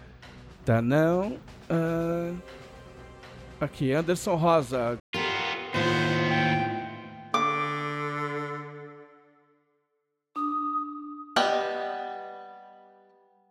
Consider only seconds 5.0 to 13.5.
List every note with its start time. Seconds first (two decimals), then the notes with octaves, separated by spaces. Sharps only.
5.14 B3 F4 G4 A#4
5.74 D#2 A2 B3 F4 C5
6.30 G5
7.34 D3 D6
10.36 D4 D#6
11.36 G3 B3 B4 D#5 G5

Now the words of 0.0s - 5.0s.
Tá, não. Ah, Aqui, Anderson Rosa.